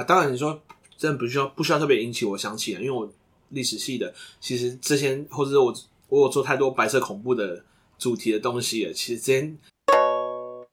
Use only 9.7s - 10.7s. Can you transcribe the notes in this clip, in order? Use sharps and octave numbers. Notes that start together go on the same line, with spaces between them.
B2 C#5